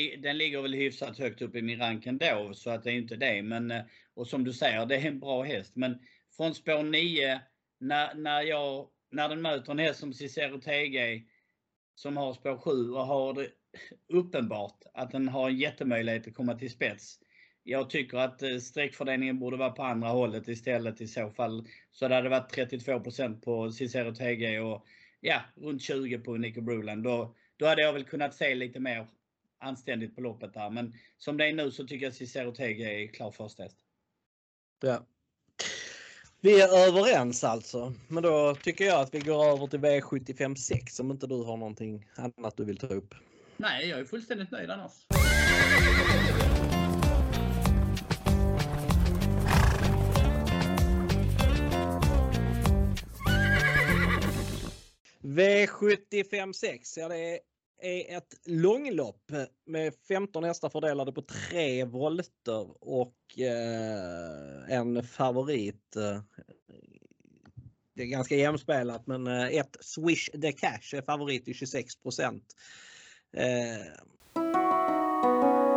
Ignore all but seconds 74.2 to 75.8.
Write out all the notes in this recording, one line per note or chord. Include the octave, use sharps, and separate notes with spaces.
E4
F#4
E4
D#4
B3
C#4